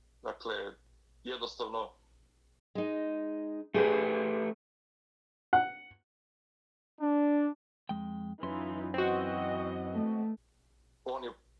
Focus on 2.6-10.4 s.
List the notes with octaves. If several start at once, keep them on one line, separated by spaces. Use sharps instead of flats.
G#3 D#4
A3 G4 G#4 B4 C5
F#5
D4
F2 G#3 G5
F#2 E3 C#4 D#4 F4 C6
E3 C4 F#4 D#5
A3